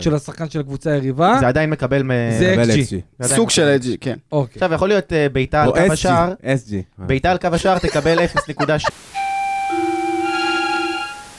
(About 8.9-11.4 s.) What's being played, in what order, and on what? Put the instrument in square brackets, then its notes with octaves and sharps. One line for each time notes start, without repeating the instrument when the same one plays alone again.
[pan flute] G5
[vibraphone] E4 F4
[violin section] G#5 F6